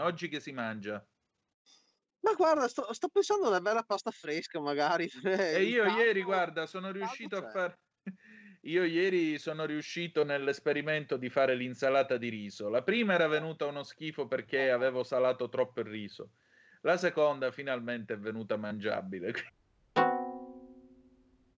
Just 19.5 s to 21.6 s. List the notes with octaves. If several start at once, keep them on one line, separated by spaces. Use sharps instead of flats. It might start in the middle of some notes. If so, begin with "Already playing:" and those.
B3 C4 F#4